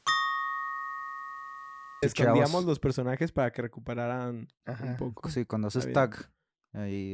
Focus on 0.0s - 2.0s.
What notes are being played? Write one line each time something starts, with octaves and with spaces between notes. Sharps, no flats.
C#6 D#6 A#6